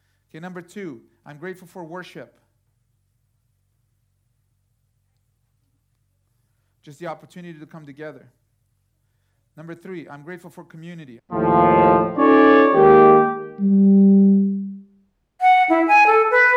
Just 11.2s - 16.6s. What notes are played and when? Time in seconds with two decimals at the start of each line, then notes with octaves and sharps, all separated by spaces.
11.32 D#2 A2 F3
12.18 C#4 D#4 F4 A4 C#5 D5
12.75 D#3 G#3 A#3 G4
13.60 G3
15.41 F#5
15.69 E4
15.88 G#5
16.07 A4
16.31 B4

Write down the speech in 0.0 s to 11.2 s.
Okay, number two, I'm grateful for worship. Just the opportunity to come together. Number three, I'm grateful for community.